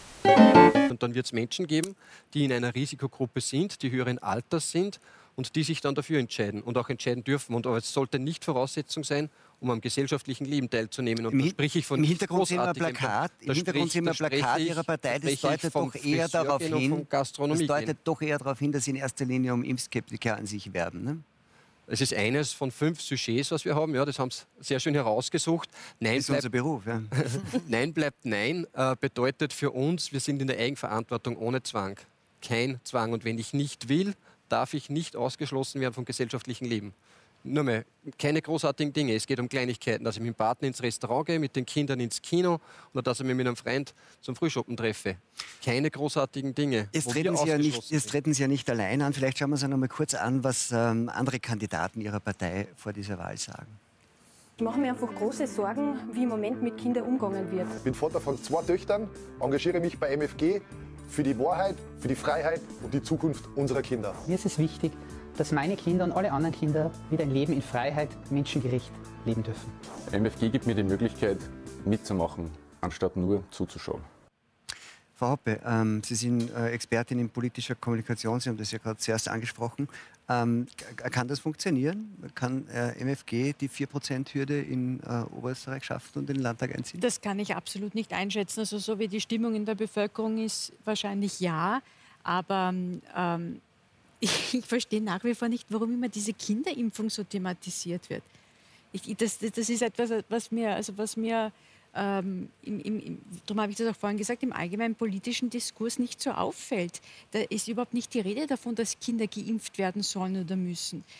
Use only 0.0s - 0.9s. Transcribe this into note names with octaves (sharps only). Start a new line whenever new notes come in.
G4 C#5
G3 A3 C4 D4 A4 D#5
F#2 D3 F3 A#3 C#5 A5
C#4 D5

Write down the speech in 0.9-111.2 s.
Und dann wird es Menschen geben, die in einer Risikogruppe sind, die höheren Alters sind und die sich dann dafür entscheiden und auch entscheiden dürfen. Und aber es sollte nicht Voraussetzung sein, um am gesellschaftlichen Leben teilzunehmen. Und Im, sprich ich von Im Hintergrund sehen wir Plakat, im Hintergrund sehen wir Plakat Ihrer Partei, das deutet doch eher darauf hin, das deutet doch eher darauf hin, dass Sie in erster Linie um Impfskeptiker an sich werben. Ne? Es ist eines von fünf Sujets, was wir haben. Ja, das haben sie sehr schön herausgesucht. Nein das ist bleibt, unser Beruf. Ja. nein bleibt Nein äh, bedeutet für uns, wir sind in der Eigenverantwortung ohne Zwang. Kein Zwang. Und wenn ich nicht will, darf ich nicht ausgeschlossen werden vom gesellschaftlichen Leben. Nur mehr, keine großartigen Dinge. Es geht um Kleinigkeiten, dass ich mit dem Partner ins Restaurant gehe, mit den Kindern ins Kino oder dass ich mich mit einem Freund zum Frühschoppen treffe. Keine großartigen Dinge. Jetzt treten, Sie ja nicht, jetzt treten Sie ja nicht allein an. Vielleicht schauen wir uns noch mal kurz an, was ähm, andere Kandidaten Ihrer Partei vor dieser Wahl sagen. Ich mache mir einfach große Sorgen, wie im Moment mit Kindern umgegangen wird. Ich bin Vater von zwei Töchtern, engagiere mich bei MFG für die Wahrheit, für die Freiheit und die Zukunft unserer Kinder. Mir ist es wichtig, dass meine Kinder und alle anderen Kinder wieder ein Leben in Freiheit, menschengerecht leben dürfen. MFG gibt mir die Möglichkeit, mitzumachen, anstatt nur zuzuschauen. Frau Hoppe, ähm, Sie sind äh, Expertin in politischer Kommunikation. Sie haben das ja gerade zuerst angesprochen. Ähm, kann das funktionieren? Kann äh, MFG die 4%-Hürde in äh, Oberösterreich schaffen und in den Landtag einziehen? Das kann ich absolut nicht einschätzen. Also so wie die Stimmung in der Bevölkerung ist, wahrscheinlich ja. Aber ähm, ich, ich, verstehe nach wie vor nicht, warum immer diese Kinderimpfung so thematisiert wird. Ich, das, das, ist etwas, was mir, also was mir ähm, im, im, darum habe ich das auch vorhin gesagt, im allgemeinen politischen Diskurs nicht so auffällt. Da ist überhaupt nicht die Rede davon, dass Kinder geimpft werden sollen oder müssen.